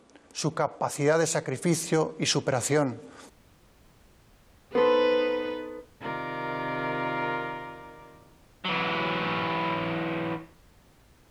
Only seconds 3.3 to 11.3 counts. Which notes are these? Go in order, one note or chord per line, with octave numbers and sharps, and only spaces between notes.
B3 D#4 A4 B4 C5
C3 D#3 F4 A#4 D5
E3 F#3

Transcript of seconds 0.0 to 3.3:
su capacidad de sacrificio y superación,